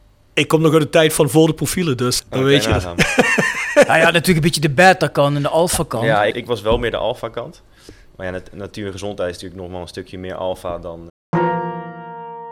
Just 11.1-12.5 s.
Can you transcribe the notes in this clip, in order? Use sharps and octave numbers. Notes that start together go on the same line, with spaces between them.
E3 F3 A#3 A#4 A#5